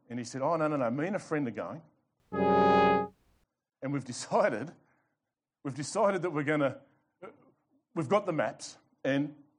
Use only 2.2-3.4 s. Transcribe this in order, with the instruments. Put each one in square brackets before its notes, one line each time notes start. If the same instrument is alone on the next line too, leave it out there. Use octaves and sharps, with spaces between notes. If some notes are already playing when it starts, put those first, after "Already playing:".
[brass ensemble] F#2 C3 G3 G#4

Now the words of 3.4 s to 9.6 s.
and we've decided, we've decided that we're going to, we've got the maps, and